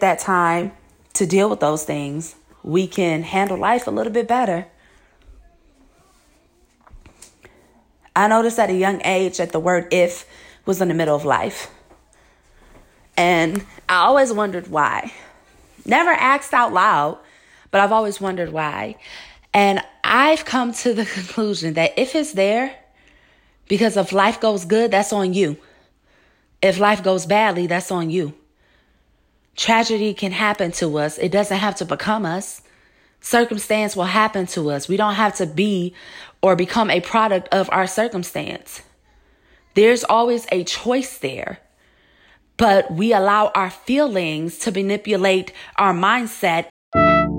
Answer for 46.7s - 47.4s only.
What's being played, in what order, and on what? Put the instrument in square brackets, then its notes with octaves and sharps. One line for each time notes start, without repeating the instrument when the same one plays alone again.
[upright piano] D2 D3 F3 [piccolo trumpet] E5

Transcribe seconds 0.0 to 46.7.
that time to deal with those things, we can handle life a little bit better. I noticed at a young age that the word if was in the middle of life. And I always wondered why. Never asked out loud, but I've always wondered why. And I've come to the conclusion that if it's there, because if life goes good, that's on you. If life goes badly, that's on you. Tragedy can happen to us. It doesn't have to become us circumstance will happen to us. We don't have to be or become a product of our circumstance. There's always a choice there. But we allow our feelings to manipulate our mindset